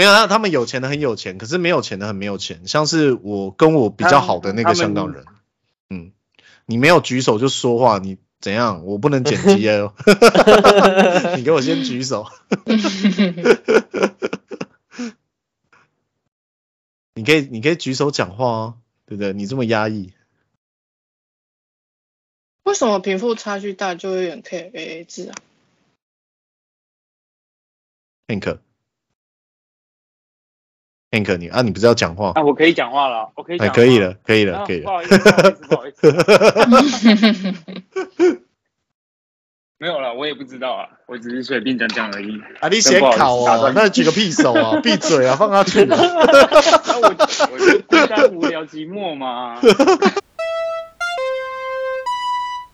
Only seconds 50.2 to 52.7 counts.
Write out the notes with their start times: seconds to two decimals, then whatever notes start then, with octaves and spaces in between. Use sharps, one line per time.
50.39 E5
51.00 F5
51.18 C5
52.06 B5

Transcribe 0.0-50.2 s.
没有啊，他们有钱的很有钱，可是没有钱的很没有钱。像是我跟我比较好的那个香港人，嗯，你没有举手就说话，你怎样？我不能剪辑哦。你给我先举手。你可以，你可以举手讲话哦，对不对？你这么压抑。为什么贫富差距大就会有点 care AA 制啊？Hank，Hank，你啊，你不是要讲话？啊，我可以讲话了，我可以讲。可以了，可以了，啊、可以了。不好意思，不好意思，不好意思。没有了，我也不知道啊，我只是随便讲讲而已。啊，你写考啊，那举个屁手啊， 闭嘴啊，放他去。啊、我我就孤单无聊寂寞嘛。